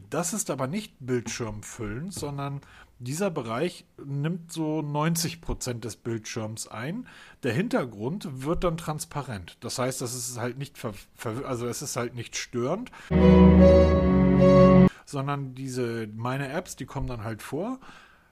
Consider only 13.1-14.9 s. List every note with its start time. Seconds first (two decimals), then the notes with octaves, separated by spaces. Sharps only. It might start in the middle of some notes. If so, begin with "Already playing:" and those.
Already playing: D#2 D#3 F#3
13.20 B4
13.59 C#5
13.99 C#2 C#3 F#3
14.38 C#5